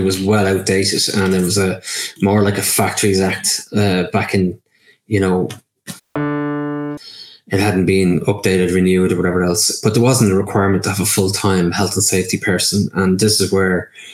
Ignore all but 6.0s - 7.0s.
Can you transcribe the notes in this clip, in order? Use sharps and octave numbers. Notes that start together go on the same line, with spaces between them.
D3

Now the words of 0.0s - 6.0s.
it was well outdated, and it was a more like a Factories Act uh, back in, you know,